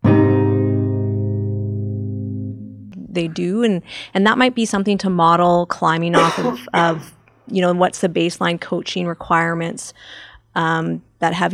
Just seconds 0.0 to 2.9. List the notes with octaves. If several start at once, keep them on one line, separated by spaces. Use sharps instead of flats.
G#2 C3 D#4